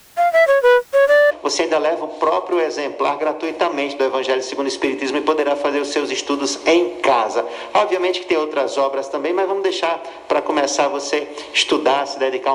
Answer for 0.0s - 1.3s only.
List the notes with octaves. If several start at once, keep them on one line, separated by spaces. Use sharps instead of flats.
F5
E5
C#5
B4
C#5
D5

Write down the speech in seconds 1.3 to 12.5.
Você ainda leva o próprio exemplar gratuitamente do Evangelho segundo o Espiritismo e poderá fazer os seus estudos em casa. Obviamente que tem outras obras também, mas vamos deixar para começar você estudar, se dedicar